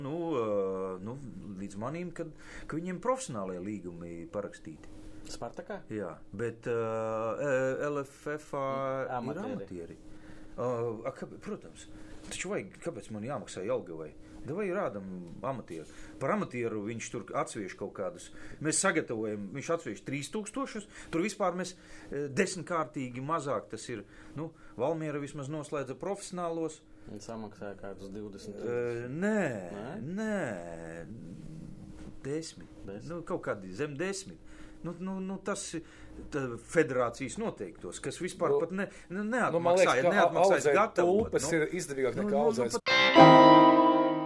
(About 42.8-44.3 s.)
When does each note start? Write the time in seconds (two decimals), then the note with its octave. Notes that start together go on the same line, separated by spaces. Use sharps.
42.88 G3 C5
43.16 D#3 C4 E4 B5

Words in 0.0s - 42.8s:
nu, uh, nu, līdz manim, kad, ka viņiem profesionālajie līgumi parakstīti. Spartakā? Jā, bet uh, LFF ir Amatieri. amatieri. Uh, a, protams, taču vajag, kāpēc man jāmaksā Jelgavai? Vai rādām amatieru? Par amatieru viņš tur atsviež kaut kādus. Mēs sagatavojam, viņš atsviež 3000. Tur vispār mēs eh, desmitkārtīgi mazāk tas ir. Nu, Valmiera vismaz noslēdza profesionālos. Viņi samaksāja kādus 20. Uh, nē, Nē? nē, desmit. Desmit. Nu, kaut kādi zem desmit. Nu, nu, nu, tas federācijas noteiktos, kas vispār Nu, nu, pat ne, ne, Nu, neatmaksāja. ka neatmaksāja audzēt gatavot, tulpes ir izdevīgāk nekā audzēt par